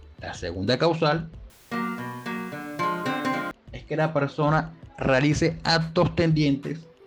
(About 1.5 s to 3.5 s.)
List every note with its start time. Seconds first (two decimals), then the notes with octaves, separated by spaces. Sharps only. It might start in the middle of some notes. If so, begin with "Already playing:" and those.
1.71 F#3 A#3
1.98 B2
2.26 F#3 A#3
2.52 D3
2.79 F3 G#3
3.06 D3 C4
3.25 C4
3.33 F3 G#3